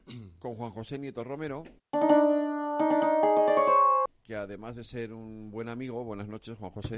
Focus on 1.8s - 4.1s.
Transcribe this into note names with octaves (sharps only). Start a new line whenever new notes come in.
D4
D#4
D4
D#4
D4
D#4
G#4
D#5
D5
C#5
C5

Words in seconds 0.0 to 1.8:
con Juan José Nieto Romero,